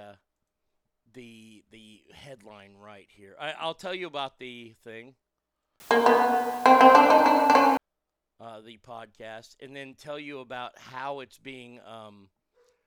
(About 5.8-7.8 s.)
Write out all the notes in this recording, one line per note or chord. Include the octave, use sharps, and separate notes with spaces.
A#3
B3
C4
C4
D4
D#4
D4
D4
C#4